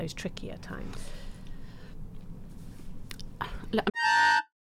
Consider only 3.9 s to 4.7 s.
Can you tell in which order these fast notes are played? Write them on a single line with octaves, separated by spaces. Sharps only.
A#5 G6 A5 F#6